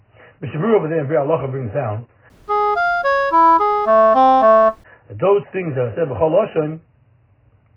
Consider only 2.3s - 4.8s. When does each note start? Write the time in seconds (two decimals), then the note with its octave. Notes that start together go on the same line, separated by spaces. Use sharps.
2.49 G#4
2.76 F5
3.04 C#5
3.31 E4
3.59 G#4
3.86 A3
4.14 C4
4.41 A3